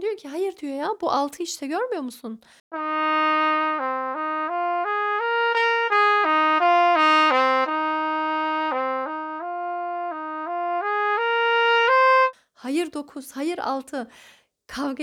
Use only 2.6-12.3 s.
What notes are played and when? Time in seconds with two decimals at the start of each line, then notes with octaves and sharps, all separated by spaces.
2.74 D#4
3.79 C4
4.15 D#4
4.49 F4
4.84 G#4
5.20 A#4
5.55 A#4
5.90 G#4
6.25 D#4
6.60 F4
6.96 D#4
7.31 C4
7.66 D#4
8.72 C4
9.07 D#4
9.42 F4
10.12 D#4
10.47 F4
10.82 G#4
11.17 A#4
11.88 C5